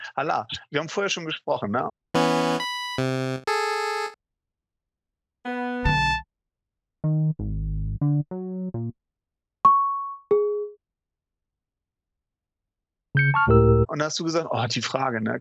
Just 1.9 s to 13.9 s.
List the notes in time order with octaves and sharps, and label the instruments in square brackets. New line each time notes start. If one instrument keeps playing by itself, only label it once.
[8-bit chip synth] E3 B3 C#4
B5
C3
G#4 A4
[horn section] B3
[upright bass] B1 D3 [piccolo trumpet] A5
[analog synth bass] D#3
G#1
D3
F#3
A#2
[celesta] C#6
G#4
[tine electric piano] C#3 G6 C#7
A5 C#6 F6
C#2 A2 G4 A#4 E6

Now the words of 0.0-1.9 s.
Allah, wir haben vorher schon gesprochen, ne?